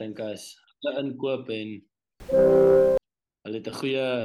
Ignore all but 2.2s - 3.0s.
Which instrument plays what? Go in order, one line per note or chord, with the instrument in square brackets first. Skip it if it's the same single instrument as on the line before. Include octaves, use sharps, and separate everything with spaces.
[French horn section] E3 G3 C4 C5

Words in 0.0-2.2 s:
dink as hulle inkoop en